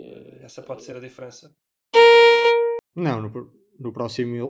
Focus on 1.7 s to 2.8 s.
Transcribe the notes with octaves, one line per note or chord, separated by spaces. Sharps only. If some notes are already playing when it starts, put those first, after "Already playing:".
A#4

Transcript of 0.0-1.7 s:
eh, Essa pode ser a diferença.